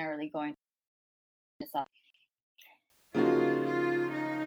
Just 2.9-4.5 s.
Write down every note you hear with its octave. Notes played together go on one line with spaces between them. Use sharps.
C#3 F3 A#3 D#4 F4 F#4
F4
D#4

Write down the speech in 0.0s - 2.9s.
are really going to solve.